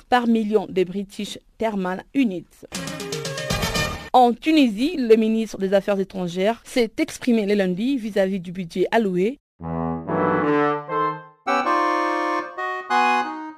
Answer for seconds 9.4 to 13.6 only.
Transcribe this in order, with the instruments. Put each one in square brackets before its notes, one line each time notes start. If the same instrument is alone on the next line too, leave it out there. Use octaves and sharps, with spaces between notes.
[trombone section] E2
B1 G2 D#3 E3 F#3 A3
D3
D#3 A4 C5
[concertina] B3 C#4 G4 F#5 G5 E6
D#4 F4 C5 D5 C#6
F#4 D#5
B3 F#4 G#5 C6 D#6 F#6
D#4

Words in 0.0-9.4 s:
par million de British Thermal Units. En Tunisie, le ministre des Affaires étrangères s'est exprimé le lundi vis-à-vis du budget alloué